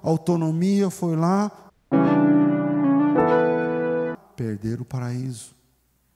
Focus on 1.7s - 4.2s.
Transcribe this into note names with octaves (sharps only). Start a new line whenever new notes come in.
C#3 E3 G3 C#4
D4
C#4
D4
E3 B3 E4 A4
B4